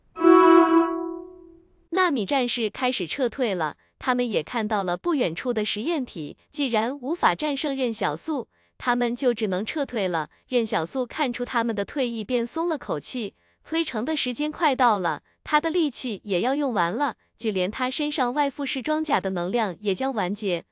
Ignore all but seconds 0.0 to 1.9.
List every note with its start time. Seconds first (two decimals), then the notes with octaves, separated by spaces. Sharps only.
0.19 E4 F#4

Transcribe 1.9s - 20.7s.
纳米战士开始撤退了。他们也看到了不远处的实验体，既然无法战胜任小素，他们就只能撤退了。任小素看出他们的退役，便松了口气。催城的时间快到了，他的力气也要用完了，就连他身上外附式装甲的能量也将完结。